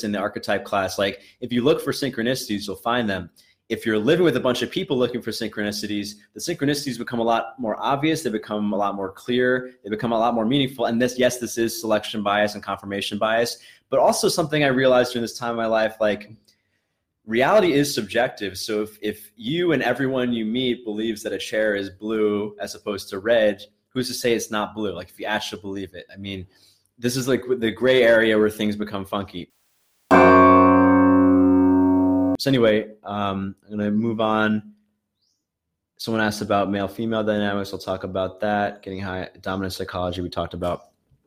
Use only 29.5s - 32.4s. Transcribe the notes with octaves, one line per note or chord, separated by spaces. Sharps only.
F#2 C5 F#5 D6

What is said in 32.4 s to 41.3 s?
So anyway, um, I'm to move on someone asked about male female dynamics. I'll talk about that. Getting high dominant psychology, we talked about.